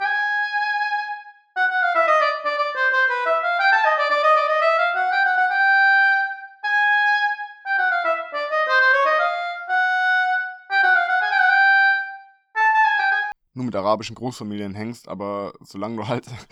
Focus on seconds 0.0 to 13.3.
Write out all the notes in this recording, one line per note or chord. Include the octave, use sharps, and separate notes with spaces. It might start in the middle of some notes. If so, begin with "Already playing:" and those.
G5
G#5
F#5
F#5
F5
E5
D#5
D5
D5
D5
C5
C5
B4
E5
F5
G5
A5
D#5
D5
D5
D#5
D5
D#5
E5
F5
F#5
G5
F#5
F#5
G5
G#5
G5
F#5
F5
E5
D5
D#5
C5
C5
C#5
D#5
F5
F#5
G5
F#5
F5
F#5
G#5
G5
F#5
G5
A5
A5
G#5
G5
G#5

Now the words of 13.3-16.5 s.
nur mit arabischen Großfamilien hängst, aber solange du halt